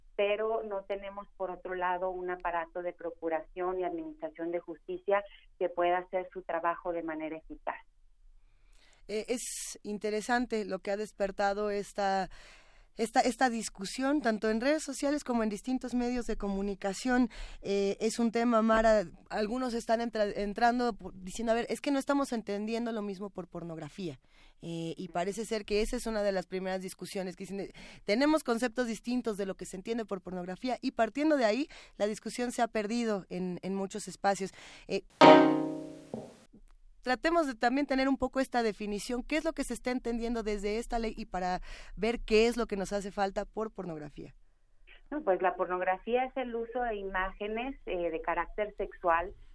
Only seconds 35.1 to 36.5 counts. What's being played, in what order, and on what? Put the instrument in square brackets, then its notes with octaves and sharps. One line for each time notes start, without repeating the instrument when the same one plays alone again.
[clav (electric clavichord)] D#3 F#3 C4 C#4 D#4